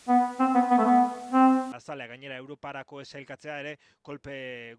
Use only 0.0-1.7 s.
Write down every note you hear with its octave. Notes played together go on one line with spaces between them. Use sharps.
B3
C4
B3
B3
A3
B3
C4